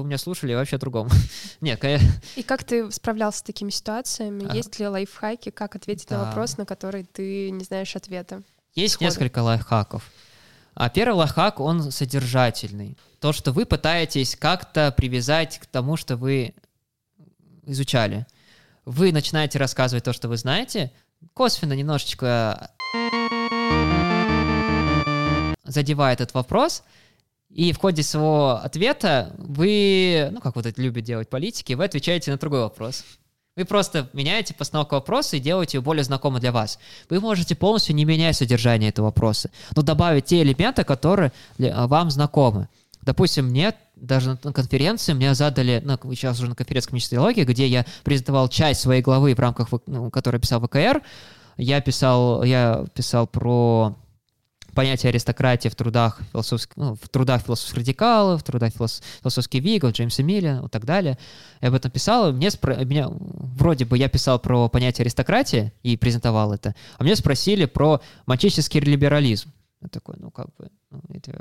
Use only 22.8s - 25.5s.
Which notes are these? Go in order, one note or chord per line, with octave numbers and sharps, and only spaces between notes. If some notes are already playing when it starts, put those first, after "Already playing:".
Already playing: C6
A#3
A#3 C#6
A#3
A#3
D#2 D6
F3
A3
D#2 D6
A3
D#2
D3
D3
D#2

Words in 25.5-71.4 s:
задевая этот вопрос— и в ходе своего ответа вы, ну как вот это любят делать политики, вы отвечаете на другой вопрос. Вы просто меняете постановку вопроса и делаете его более знакомым для вас. Вы можете полностью не менять содержание этого вопроса, но добавить те элементы, которые вам знакомы. Допустим, мне даже на конференции мне задали, ну, сейчас уже на конференции коммунистической теологии, где я презентовал часть своей главы в рамках, ну, которую писал ВКР, я писал, я писал про понятие аристократии в трудах философских, ну, в трудах философских радикалов, в трудах филос, философских вигов, Джеймса Милля и так далее. Я об этом писал. Мне спро... меня, вроде бы я писал про понятие аристократии и презентовал это, а мне спросили про манчестерский либерализм. Я такой, ну как бы, ну, это,